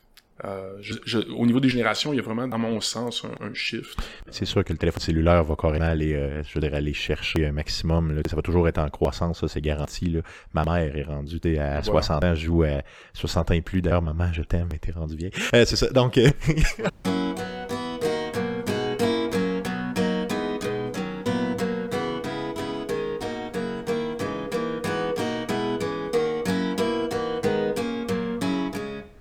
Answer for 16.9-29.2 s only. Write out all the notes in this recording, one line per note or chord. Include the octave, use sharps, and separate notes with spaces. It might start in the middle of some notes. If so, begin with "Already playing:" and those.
F#3 A#3 C#4 E4
F#3 B3 F#4
E3 B3 E4
D#3 A#3 D#4 F#4
B2 F#3 A#3
B2 G#3 D#4 F#4
A#2 A#3 C#4 E4
A#2 F#3 A#3 C#4
B2 F#3 B3
F#3 A#3 D#4 F#4
E3 G#3 B3 D#4
B2 G#3 D#4
D#3 F#3 C#4
A#2 F#3 B3 E4
B2 F#3 A#3
C#3 E3 B3 F#4
C#3 G#3 B3 E4
C#3 G#3 B3 E4
D#3 G#3 C#4
B2 A#3 D#4 F#4
C#3 F#3 A#3 E4
D#3 A#3 E4
C#3 E3 G#3 D#4
E3 A#3 D#4
E3 G#3 B3 D#4 F#4
B2 A#3 D#4 F#4
B2 G#3 B3 E4
E3 G#3 C#4
D#3 A#3 C#4 F#4
F#3 A#3 C#4 E4
B2 A#3 E4
E3 A#3 D#4 F#4
D#3 G#3 B3 D#4
A#2 A#3 C#4
A#2 F#3 A#3
C#3 F#3 C#4 E4
C#3 G#3 C#4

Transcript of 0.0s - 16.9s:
euh, je, au niveau des générations, il y a vraiment, dans mon sens, un, shift. C'est sûr que le téléphone cellulaire va carrément aller, euh, je veux aller chercher un maximum. Là. Ça va toujours être en croissance, ça, c'est garanti. Là. Ma mère est rendue à 60 ans, je joue à 60 ans et plus. D'ailleurs, maman, je t'aime, mais t'es rendue vieille. Euh, c'est ça. Donc,